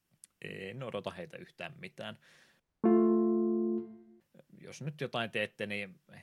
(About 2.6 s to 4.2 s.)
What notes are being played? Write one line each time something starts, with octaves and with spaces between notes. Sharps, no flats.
A3 F4